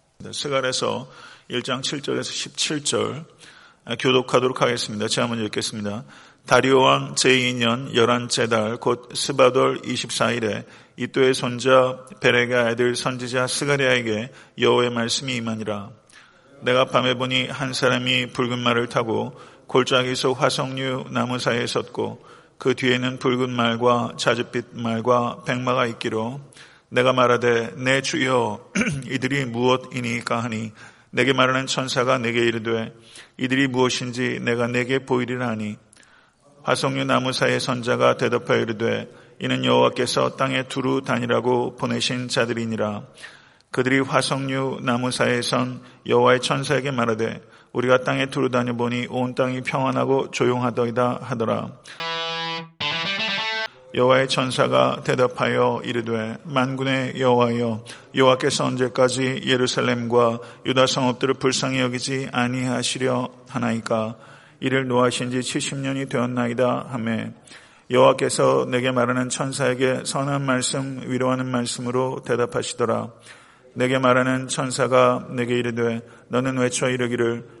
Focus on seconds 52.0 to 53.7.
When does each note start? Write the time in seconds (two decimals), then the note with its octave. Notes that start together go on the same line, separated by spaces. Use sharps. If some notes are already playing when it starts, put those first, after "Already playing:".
Already playing: E3
52.81 D3
52.92 E3
53.05 G3
53.19 A3
53.29 G3
53.39 A3